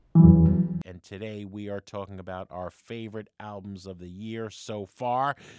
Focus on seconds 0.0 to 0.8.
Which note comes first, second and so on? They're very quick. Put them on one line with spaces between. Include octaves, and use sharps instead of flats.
E3 F#3 E2